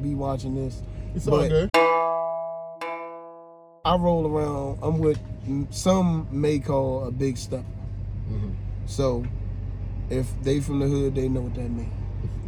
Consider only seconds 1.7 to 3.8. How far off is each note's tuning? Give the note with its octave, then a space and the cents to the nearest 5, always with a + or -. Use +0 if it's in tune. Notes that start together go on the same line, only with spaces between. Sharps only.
E3 +5
E3 +25